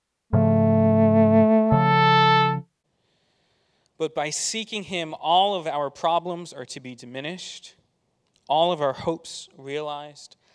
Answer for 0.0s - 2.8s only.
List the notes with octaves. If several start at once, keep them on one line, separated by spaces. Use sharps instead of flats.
G#2 C#3 F3 A3
C#3 F3 A4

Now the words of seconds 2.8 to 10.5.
But by seeking Him, all of our problems are to be diminished, all of our hopes realized,